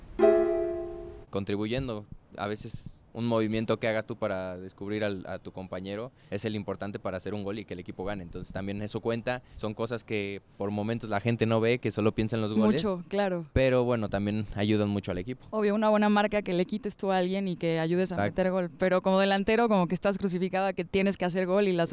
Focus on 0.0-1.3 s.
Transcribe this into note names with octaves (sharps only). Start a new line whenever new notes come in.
F4 G4 G#4 E5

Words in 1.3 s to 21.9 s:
contribuyendo. A veces un movimiento que hagas tú para descubrir al, a tu compañero es el importante para hacer un gol y que el equipo gane. Entonces también eso cuenta. Son cosas que por momentos la gente no ve, que solo piensa en los goles. Mucho, claro. Pero bueno, también ayudan mucho al equipo. Obvio, una buena marca que le quites tú a alguien y que ayudes a Exacto. meter gol. Pero como delantero, como que estás crucificado a que tienes que hacer gol y los